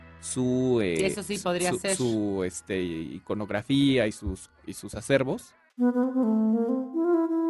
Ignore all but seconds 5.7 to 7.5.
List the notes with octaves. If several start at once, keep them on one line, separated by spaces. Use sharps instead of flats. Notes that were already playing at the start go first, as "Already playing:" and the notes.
B3
B3
C4
C4
A3
A#3
C4
E4
F4
E4
E4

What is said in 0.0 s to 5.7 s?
su eh, Eso sí podría su, ser. su, este iconografía y sus y sus acervos